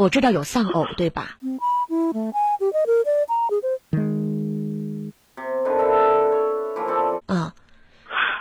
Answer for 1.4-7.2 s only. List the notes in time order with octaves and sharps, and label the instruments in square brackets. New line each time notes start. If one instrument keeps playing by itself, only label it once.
[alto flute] C4
B5
E4
A3
G#5
G4
D#5
A#4
D5
A#5
G#4
C5
[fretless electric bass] D#3 G#3
[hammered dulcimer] C3
D3 D#3 F4 B4
A4 B4 E5
C#5
E3 F3 A#3
F3 C4 A4 D5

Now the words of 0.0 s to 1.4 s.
我知道有丧偶，对吧？